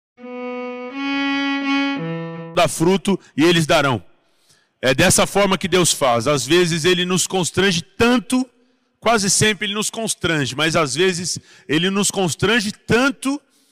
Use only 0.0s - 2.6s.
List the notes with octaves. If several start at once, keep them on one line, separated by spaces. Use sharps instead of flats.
B3
C#4
C#4
E3